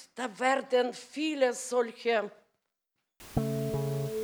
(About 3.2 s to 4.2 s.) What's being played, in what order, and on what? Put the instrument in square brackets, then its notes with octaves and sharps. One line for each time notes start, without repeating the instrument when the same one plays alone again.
[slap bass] C#3 A3
C#3